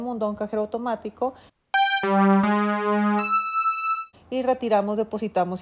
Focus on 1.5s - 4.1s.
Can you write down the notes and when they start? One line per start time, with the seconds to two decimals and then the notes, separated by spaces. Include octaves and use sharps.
1.74 G5
2.03 G3
2.43 G#3
3.19 E6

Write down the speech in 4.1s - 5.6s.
y retiramos, depositamos